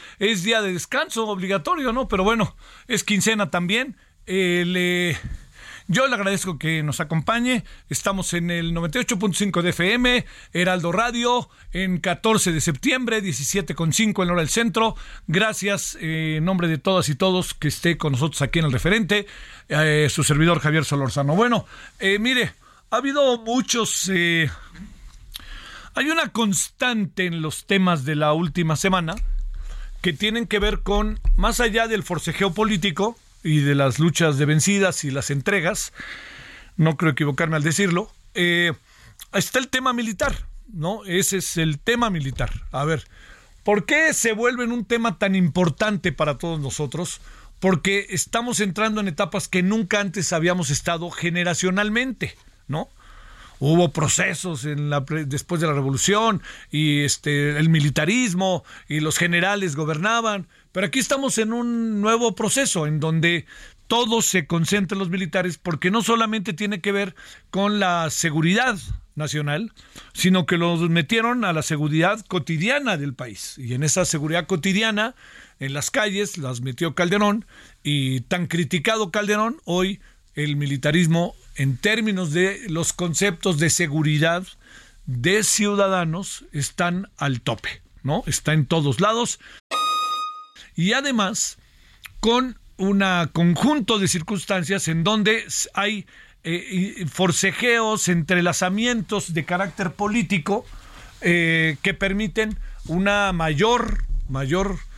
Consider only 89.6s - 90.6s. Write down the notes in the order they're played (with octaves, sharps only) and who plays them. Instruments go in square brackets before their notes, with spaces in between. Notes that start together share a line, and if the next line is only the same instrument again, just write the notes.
[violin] D#6